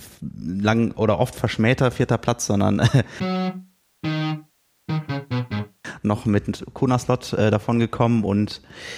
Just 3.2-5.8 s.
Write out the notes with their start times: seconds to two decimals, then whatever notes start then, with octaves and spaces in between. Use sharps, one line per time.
3.21 F#3
4.04 D#3
4.89 D#3
5.09 C#3
5.31 B2
5.51 G#2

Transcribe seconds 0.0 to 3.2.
lang oder oft verschmähter vierter Platz, sondern äh,